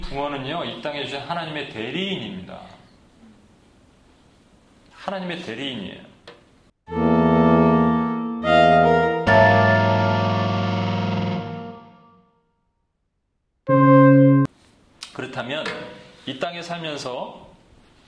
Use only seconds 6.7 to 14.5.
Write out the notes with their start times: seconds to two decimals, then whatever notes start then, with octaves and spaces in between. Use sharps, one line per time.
6.90 E2 A#3 A4
8.43 E2 D#5 F5
8.84 A#4
9.27 G#2 E3 F#3 A#3 C#5 E5 A5
13.69 C#3 C5